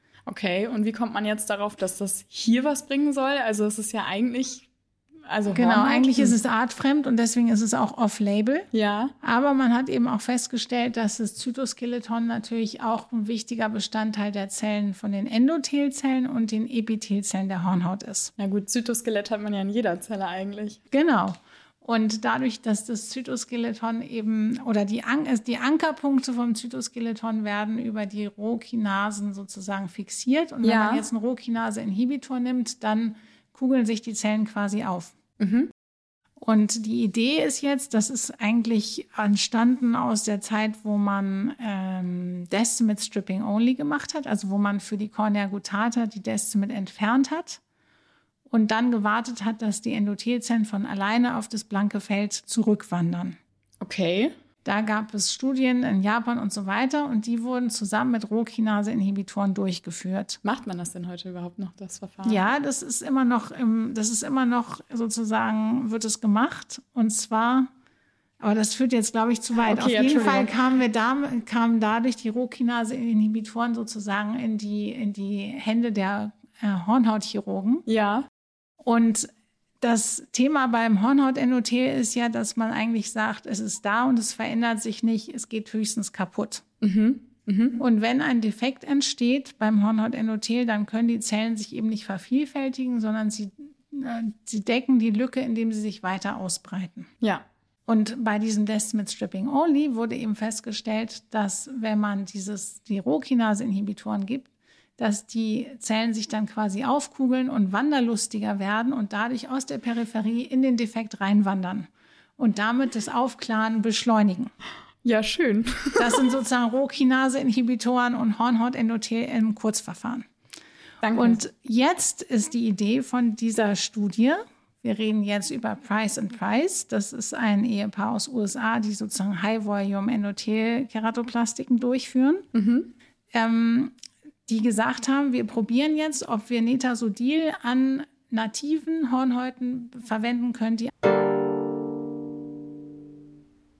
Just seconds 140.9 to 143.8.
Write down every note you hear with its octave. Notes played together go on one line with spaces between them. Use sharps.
D3 G3 A#3 A4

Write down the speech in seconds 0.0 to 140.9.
Okay, und wie kommt man jetzt darauf, dass das hier was bringen soll? Also es ist ja eigentlich also genau, eigentlich ist es artfremd und deswegen ist es auch off-label. Ja. Aber man hat eben auch festgestellt, dass das Zytoskeleton natürlich auch ein wichtiger Bestandteil der Zellen von den Endothelzellen und den Epithelzellen der Hornhaut ist. Na gut, Zytoskelett hat man ja in jeder Zelle eigentlich. Genau. Und dadurch, dass das Zytoskeleton eben oder die, An die Ankerpunkte vom Zytoskeleton werden über die Rohkinasen sozusagen fixiert. Und wenn ja. man jetzt einen Rohkinase-Inhibitor nimmt, dann kugeln sich die Zellen quasi auf. Mhm. Und die Idee ist jetzt, das ist eigentlich entstanden aus der Zeit, wo man ähm, Destimate Stripping Only gemacht hat, also wo man für die Cornea gutata die Destimate entfernt hat und dann gewartet hat, dass die Endothelzellen von alleine auf das blanke Feld zurückwandern. Okay. Da gab es Studien in Japan und so weiter und die wurden zusammen mit Rohkinase-Inhibitoren durchgeführt. Macht man das denn heute überhaupt noch, das Verfahren? Ja, das ist immer noch, im, das ist immer noch sozusagen, wird es gemacht und zwar, aber das führt jetzt, glaube ich, zu weit. Okay, Auf jeden Fall kamen wir da, kamen dadurch die Rohkinase-Inhibitoren sozusagen in die, in die Hände der äh, Hornhautchirurgen. Ja. Und das Thema beim Hornhautendothel ist ja, dass man eigentlich sagt, es ist da und es verändert sich nicht, es geht höchstens kaputt. Mhm. Mhm. Und wenn ein Defekt entsteht beim Hornhautendothel, dann können die Zellen sich eben nicht vervielfältigen, sondern sie, äh, sie decken die Lücke, indem sie sich weiter ausbreiten. Ja. Und bei diesem Destimate Stripping Only wurde eben festgestellt, dass wenn man dieses, die Rohkinase-Inhibitoren gibt, dass die Zellen sich dann quasi aufkugeln und wanderlustiger werden und dadurch aus der Peripherie in den Defekt reinwandern und damit das Aufklaren beschleunigen. Ja, schön. Das sind sozusagen Rohkinase-Inhibitoren und Hornhautendothel im Kurzverfahren. Danke. Und jetzt ist die Idee von dieser Studie, wir reden jetzt über Price and Price. Das ist ein Ehepaar aus USA, die sozusagen High-Volume-Endothel-Keratoplastiken durchführen. Mhm. Ähm, die gesagt haben, wir probieren jetzt, ob wir Netasodil an nativen Hornhäuten verwenden können, die